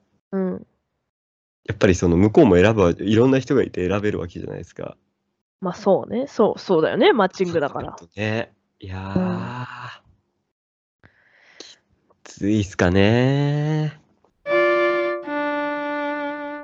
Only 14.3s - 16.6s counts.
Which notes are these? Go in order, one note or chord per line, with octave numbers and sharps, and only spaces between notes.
F4 D5
D4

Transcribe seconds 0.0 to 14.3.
うん。やっぱりその、向こうも選ぶわ、いろんな人がいて選べるわけじゃないですか。まあそうね。そう、そうだよね。マッチングだから。そうね。いやー、きついっすかね。